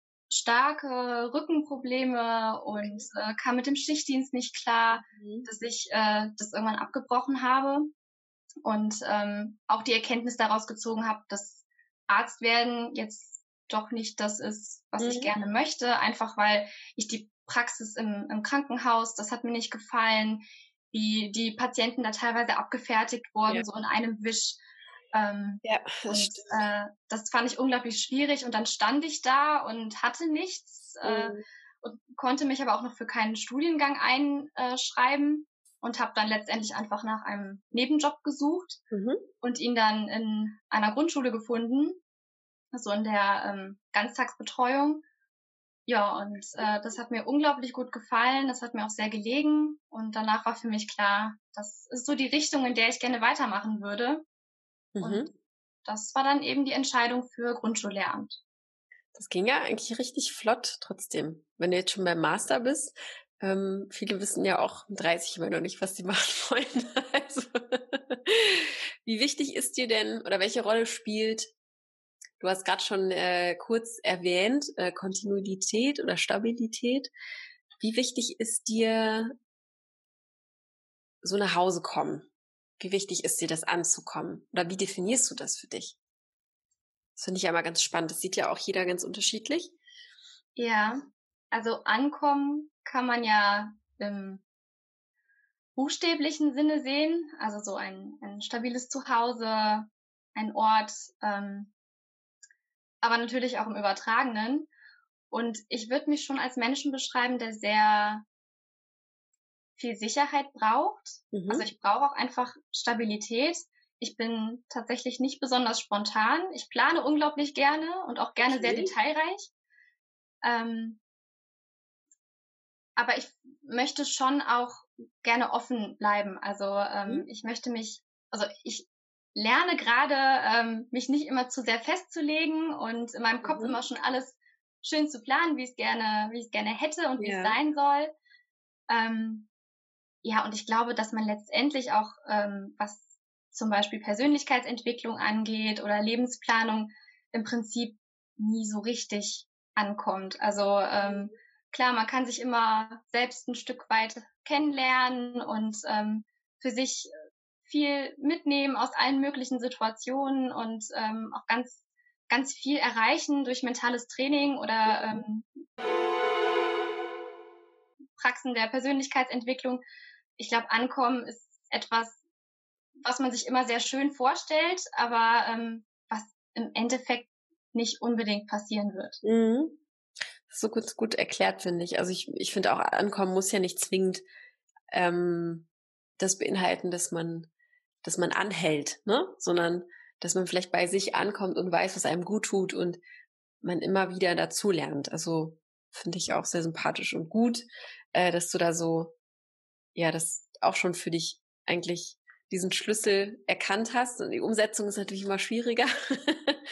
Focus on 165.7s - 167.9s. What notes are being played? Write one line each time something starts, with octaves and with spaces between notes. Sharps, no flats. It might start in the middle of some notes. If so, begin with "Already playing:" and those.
F4 G#4 A4 B4 F#5